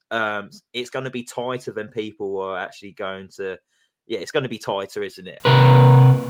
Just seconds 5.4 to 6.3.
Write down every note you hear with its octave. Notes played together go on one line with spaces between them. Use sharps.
C3 A#4 B4